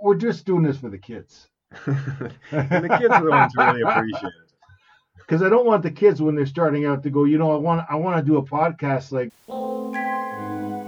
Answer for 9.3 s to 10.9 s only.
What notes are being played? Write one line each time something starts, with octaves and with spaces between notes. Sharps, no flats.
A3 B3 C4
G5 C6 G#6 B6
G#2 B4 F#5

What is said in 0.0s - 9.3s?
we're just doing this for the kids and the kids are the ones who really appreciate it. Because I don't want the kids when they're starting out to go. You know, I want I want to do a podcast like